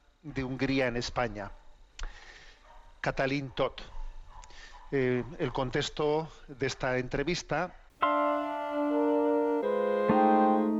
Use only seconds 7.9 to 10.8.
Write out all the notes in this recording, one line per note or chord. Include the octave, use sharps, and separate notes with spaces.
D4 E5 F5 C6
A#4
G#3 F4 B4 C5
A3 D#4 G5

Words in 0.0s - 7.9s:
de Hungría en España, Katalin Tot. Eh, el contexto de esta entrevista